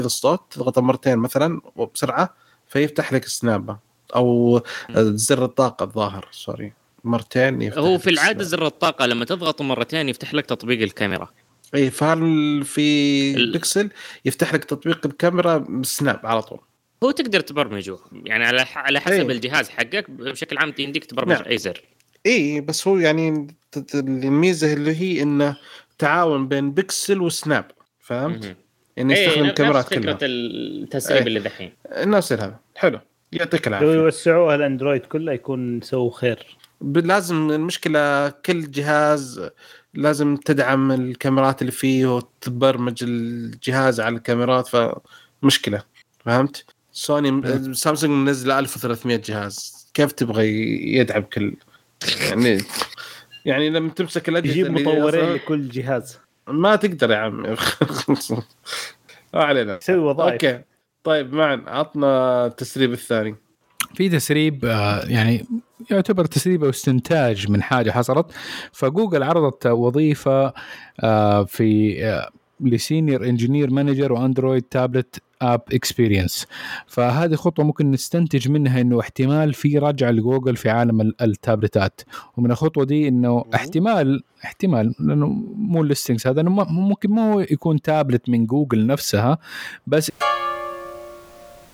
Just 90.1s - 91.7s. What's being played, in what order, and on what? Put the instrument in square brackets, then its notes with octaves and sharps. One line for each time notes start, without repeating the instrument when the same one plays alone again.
[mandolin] F4 C#5 D5 G#5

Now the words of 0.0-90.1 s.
الصوت تضغط مرتين مثلا وبسرعة فيفتح لك سناب أو زر الطاقة الظاهر sorry مرتين يفتح هو في العادة زر الطاقة لما تضغط مرتين يفتح لك تطبيق الكاميرا. اي فهل في البكسل يفتح لك تطبيق الكاميرا سناب على طول. هو تقدر تبرمجه يعني على على حسب أيه. الجهاز حقك بشكل عام يمديك تبرمج نعم. أي زر اي بس هو يعني الميزة اللي هي انه تعاون بين بكسل وسناب فهمت؟ انه إيه، يستخدم كاميرات كلها فكره التسريب أيه. اللي دحين نفس هذا حلو يعطيك العافية لو يوسعوها الاندرويد كله يكون سووا خير لازم المشكلة كل جهاز لازم تدعم الكاميرات اللي فيه وتبرمج الجهاز على الكاميرات فمشكلة فهمت؟ سوني سامسونج منزله 1300 جهاز. كيف تبغى يدعم كل يعني يعني لما تمسك الأجهزة يجيب مطورين لكل جهاز. ما تقدر يا عمي. ما علينا. سوي وظائف. أوكي. طيب معن عطنا التسريب الثاني. في تسريب آه، يعني يعتبر تسريب أو استنتاج من حاجة حصلت. فجوجل عرضت وظيفة آه، في آه، ل senior engineering manager و Android tablet app experience. فهذه خطوة ممكن نستنتج منها إنه احتمال في رجعه لجوجل في عالم التابلتات. ومن الخطوة دي إنه احتمال احتمال لأنه مو ال listings هذا إنه ممكن مو يكون تابلت من جوجل نفسها بس